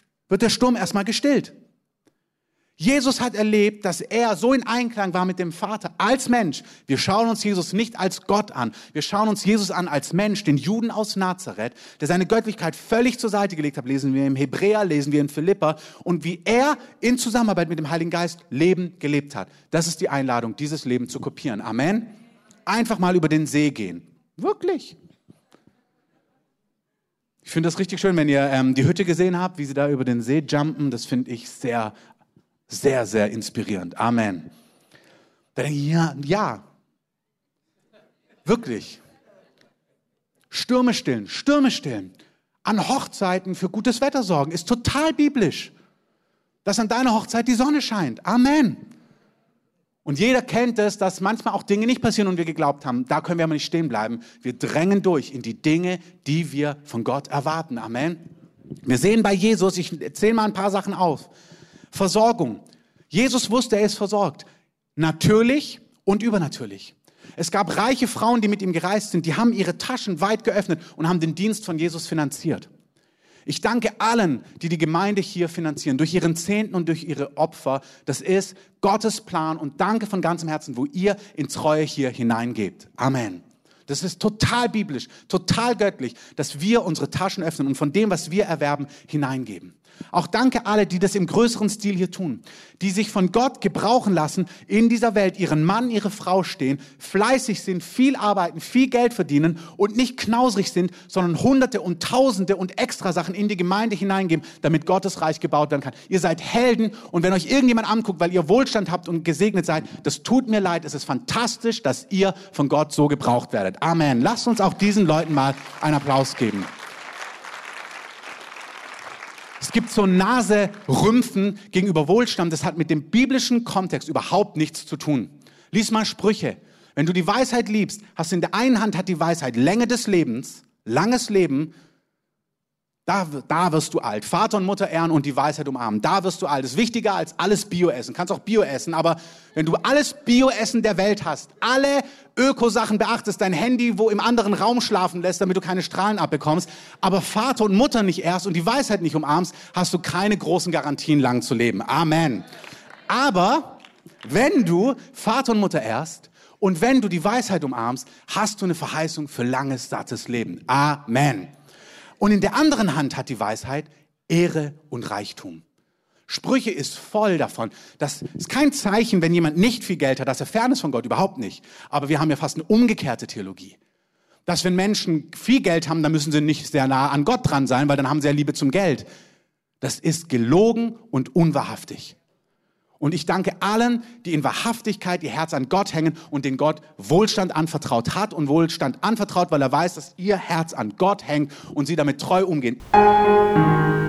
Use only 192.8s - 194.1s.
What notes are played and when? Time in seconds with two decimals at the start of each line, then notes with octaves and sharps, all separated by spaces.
192.94 G#3 G#5
193.24 G#3
193.56 D#3